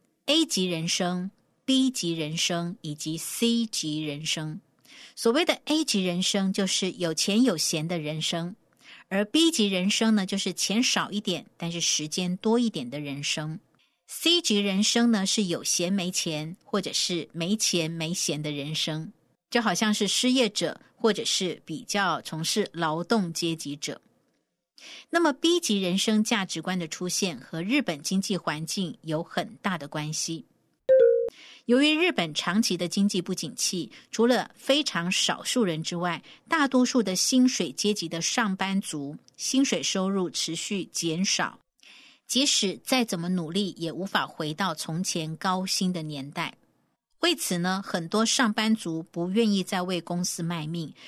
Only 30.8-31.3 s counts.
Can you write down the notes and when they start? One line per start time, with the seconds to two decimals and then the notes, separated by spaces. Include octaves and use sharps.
30.89 C5
31.00 A#4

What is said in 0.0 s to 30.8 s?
：A 级人生、B 级人生以及 C 级人生。所谓的 A 级人生就是有钱有闲的人生。而 B 级人生呢，就是钱少一点，但是时间多一点的人生。C 级人生呢，是有闲没钱，或者是没钱没闲的人生，就好像是失业者，或者是比较从事劳动阶级者。那么，B 级人生价值观的出现和日本经济环境有很大的关系。